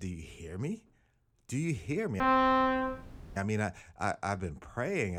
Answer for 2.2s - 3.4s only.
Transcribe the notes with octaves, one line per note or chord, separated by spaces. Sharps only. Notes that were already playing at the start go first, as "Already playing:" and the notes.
Already playing: C4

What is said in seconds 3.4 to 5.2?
I mean, I, I I've been praying.